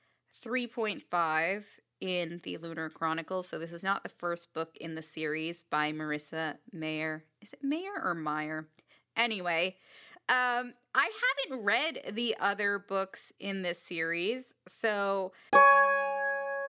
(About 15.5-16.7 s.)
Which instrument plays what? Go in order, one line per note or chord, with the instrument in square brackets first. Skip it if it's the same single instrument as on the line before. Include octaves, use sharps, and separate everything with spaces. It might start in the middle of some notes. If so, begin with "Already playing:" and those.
[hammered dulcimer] C#5 G#5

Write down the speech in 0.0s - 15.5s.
3.5 in the Lunar Chronicles. So this is not the first book in the series by Marissa Mayer. Is it Mayer or Meyer? Anyway, um, I haven't read the other books in this series, so